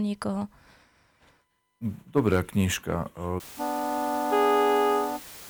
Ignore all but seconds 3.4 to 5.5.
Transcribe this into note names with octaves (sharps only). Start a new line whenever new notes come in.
B3 D4
G#4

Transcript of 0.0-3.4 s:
niekoho? Dobrá knižka.